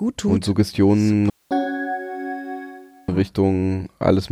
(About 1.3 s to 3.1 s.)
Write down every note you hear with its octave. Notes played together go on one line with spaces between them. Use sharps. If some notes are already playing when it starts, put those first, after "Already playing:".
C#4 F#4 F#5 G#6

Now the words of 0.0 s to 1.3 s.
gut tut. Und Suggestionen.